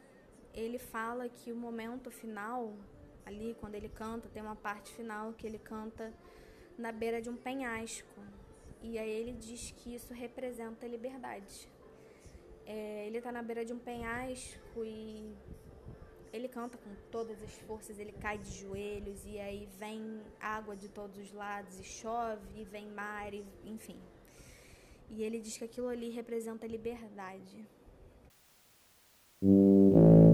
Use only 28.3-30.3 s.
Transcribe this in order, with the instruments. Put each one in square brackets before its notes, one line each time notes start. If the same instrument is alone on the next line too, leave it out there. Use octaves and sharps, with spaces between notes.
[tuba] G2
A1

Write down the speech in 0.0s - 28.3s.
ele fala que o momento final, ali quando ele canta, tem uma parte final que ele canta na beira de um penhasco. E aí ele diz que isso representa liberdade. É, ele está na beira de um penhasco e ele canta com todas as forças, ele cai de joelhos e aí vem água de todos os lados e chove e vem mar, e, enfim. E ele diz que aquilo ali representa liberdade